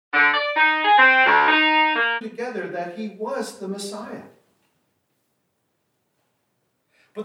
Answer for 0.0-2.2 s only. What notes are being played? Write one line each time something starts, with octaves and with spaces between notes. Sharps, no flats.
D3
D5
D#4
G#4
C4
D2
D#4
A#3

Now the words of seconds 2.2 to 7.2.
together that he was the Messiah. But